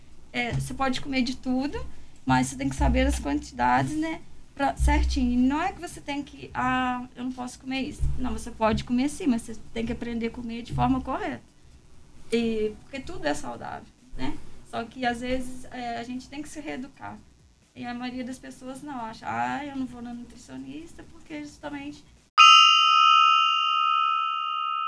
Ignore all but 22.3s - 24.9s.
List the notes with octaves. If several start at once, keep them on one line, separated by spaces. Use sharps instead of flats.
D#6 E6 D#7 F7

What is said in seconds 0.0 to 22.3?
é, você pode comer de tudo, mas você tem que saber as quantidades, né? Pra, certinho. E não é que você tem que. Ah, eu não posso comer isso. Não, você pode comer sim, mas você tem que aprender a comer de forma correta. E, porque tudo é saudável, né? Só que às vezes é, a gente tem que se reeducar. E a maioria das pessoas não acha, ah, eu não vou na nutricionista porque justamente